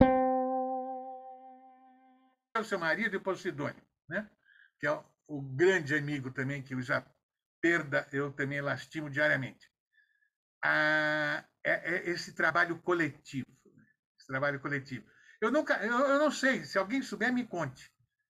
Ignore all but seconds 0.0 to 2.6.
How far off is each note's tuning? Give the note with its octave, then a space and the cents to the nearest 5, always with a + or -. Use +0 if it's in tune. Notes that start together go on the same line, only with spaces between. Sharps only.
C4 -20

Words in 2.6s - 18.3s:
o seu marido e o Posidônio, né? que é o grande amigo também, que eu já perda, eu também lastimo diariamente. Ah, é, é esse trabalho coletivo. Né? Esse trabalho coletivo. Eu nunca, eu, eu não sei, se alguém souber, me conte.